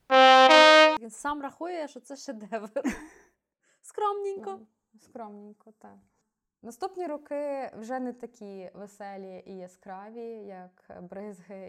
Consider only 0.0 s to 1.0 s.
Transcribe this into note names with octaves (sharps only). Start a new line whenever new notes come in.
C4
D#4